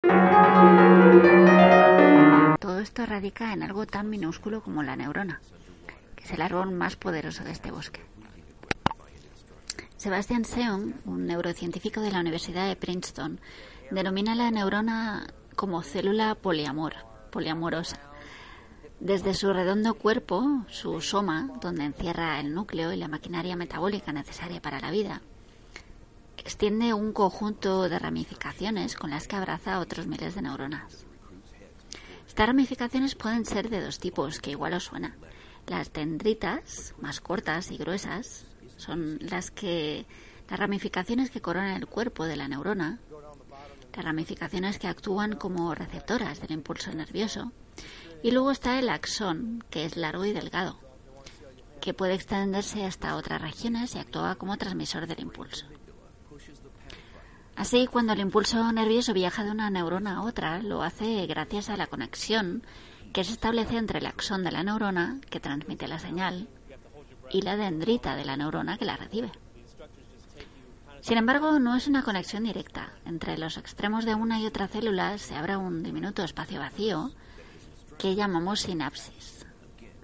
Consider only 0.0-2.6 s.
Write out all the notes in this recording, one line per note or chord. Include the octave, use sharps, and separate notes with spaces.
F4
F#2 F#4
F#2
G#4
F#2
G#4
F3
F#2 A#4
F3
B4
F3
D5
F#2
F#3 D#5
F#3 F5
D#5
F#3
D4
D#3
D#3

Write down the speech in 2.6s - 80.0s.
Todo esto radica en algo tan minúsculo como la neurona, que es el árbol más poderoso de este bosque. Sebastian Seon, un neurocientífico de la Universidad de Princeton, denomina la neurona como célula poliamor, poliamorosa. Desde su redondo cuerpo, su soma, donde encierra el núcleo y la maquinaria metabólica necesaria para la vida, extiende un conjunto de ramificaciones con las que abraza otros miles de neuronas. Estas ramificaciones pueden ser de dos tipos, que igual os suena. Las dendritas, más cortas y gruesas, son las que las ramificaciones que coronan el cuerpo de la neurona, las ramificaciones que actúan como receptoras del impulso nervioso, y luego está el axón, que es largo y delgado, que puede extenderse hasta otras regiones y actúa como transmisor del impulso. Así, cuando el impulso nervioso viaja de una neurona a otra, lo hace gracias a la conexión que se establece entre el axón de la neurona, que transmite la señal, y la dendrita de la neurona que la recibe. Sin embargo, no es una conexión directa. Entre los extremos de una y otra célula se abre un diminuto espacio vacío que llamamos sinapsis.